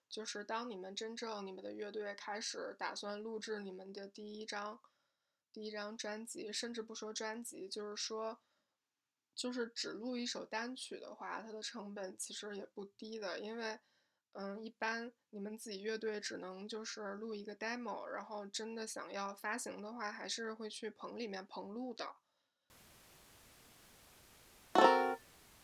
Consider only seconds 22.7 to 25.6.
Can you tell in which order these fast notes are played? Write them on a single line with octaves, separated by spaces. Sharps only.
F#4 A4 C4 A#4